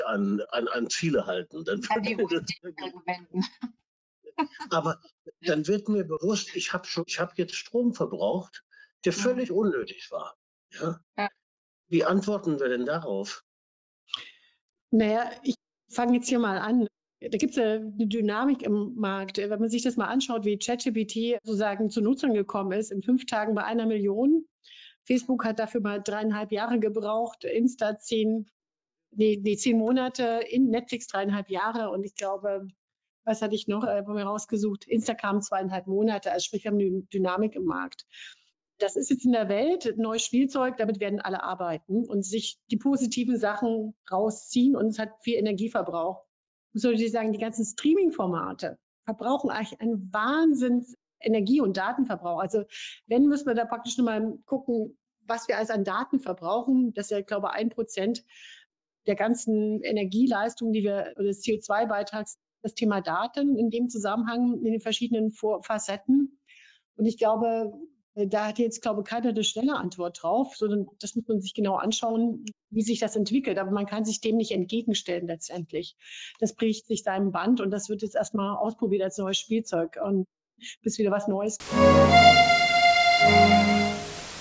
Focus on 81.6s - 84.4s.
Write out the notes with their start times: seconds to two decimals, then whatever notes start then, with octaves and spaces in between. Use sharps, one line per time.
81.71 F2 D#3 G#3 B3 C#5
82.09 F5
82.47 F5
83.21 F#2 D#3 G#3